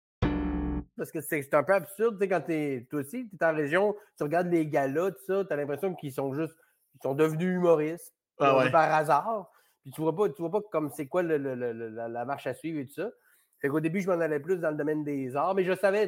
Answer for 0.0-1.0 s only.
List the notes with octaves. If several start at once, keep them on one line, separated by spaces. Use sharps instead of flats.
F1 C2 F#3 D4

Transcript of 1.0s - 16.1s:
Parce que c'est un peu absurde, tu sais, quand t'es, toi aussi, tu es en région, tu regardes les galas, tout ça, tu as l'impression qu'ils sont juste, ils sont devenus humoristes. Ah ouais. par hasard. Puis tu vois pas, tu vois pas comme c'est quoi le- le- le- la, la marche à suivre et tout ça. Fait qu'au début, je m'en allais plus dans le domaine des arts, mais je savais,